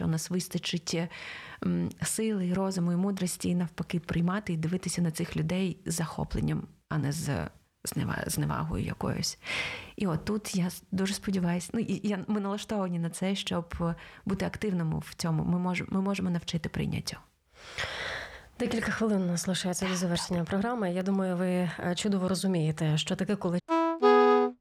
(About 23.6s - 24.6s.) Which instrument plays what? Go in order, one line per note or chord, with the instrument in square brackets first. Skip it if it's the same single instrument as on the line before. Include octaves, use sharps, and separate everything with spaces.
[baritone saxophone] E4
[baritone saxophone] B3 [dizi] G#4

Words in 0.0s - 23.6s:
у нас вистачить сили, розуму і мудрості, і навпаки, приймати і дивитися на цих людей з захопленням, а не з зневагою якоюсь. І от тут я дуже сподіваюся, ну я, ми налаштовані на це, щоб бути активними в цьому. Ми можемо, ми можемо навчити прийняттю. Декілька хвилин у нас лишається до завершення програми. Я думаю, ви е, чудово розумієте, що таке, коли